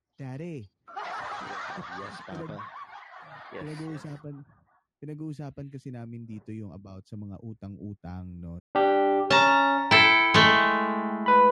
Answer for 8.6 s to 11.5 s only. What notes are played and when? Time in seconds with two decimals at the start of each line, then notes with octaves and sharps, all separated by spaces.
8.75 D4 G4
9.30 C#4 A5 A#5
9.91 E4 A4 G5
10.34 G#3 A3
11.26 B4 B5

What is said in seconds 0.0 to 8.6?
Daddy. Yes, Papa. Yes. Pinag-uusapan pinag-uusapan kasi namin dito yung about sa mga utang-utang no.